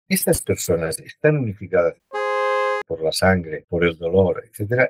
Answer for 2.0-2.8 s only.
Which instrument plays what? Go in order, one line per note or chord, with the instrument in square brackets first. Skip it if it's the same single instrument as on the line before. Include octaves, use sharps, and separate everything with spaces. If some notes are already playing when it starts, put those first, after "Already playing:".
[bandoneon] G#4 [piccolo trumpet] C5